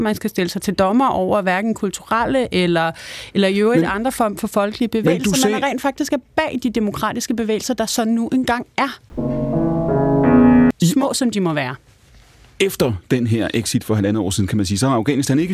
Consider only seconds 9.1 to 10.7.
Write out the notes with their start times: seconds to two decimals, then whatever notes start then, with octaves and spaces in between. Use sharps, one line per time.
9.17 F#1
9.53 E3
9.88 C#3
10.23 E2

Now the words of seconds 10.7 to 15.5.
små, som de må være. Efter den her exit for halvandet år siden, kan man sige, så har Afghanistan ikke